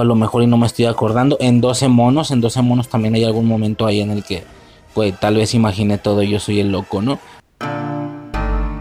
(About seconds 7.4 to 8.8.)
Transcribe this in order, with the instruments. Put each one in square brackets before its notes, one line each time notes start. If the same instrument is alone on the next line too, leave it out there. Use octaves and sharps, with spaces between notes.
[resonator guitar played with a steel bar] A#2 D3
[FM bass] G1 [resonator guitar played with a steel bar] D3 D#3 A3